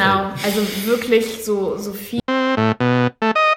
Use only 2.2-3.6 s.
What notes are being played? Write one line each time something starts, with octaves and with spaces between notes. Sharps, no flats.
C4
A2
B2
A3
D#5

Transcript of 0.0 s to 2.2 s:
Genau, also wirklich so, so viel.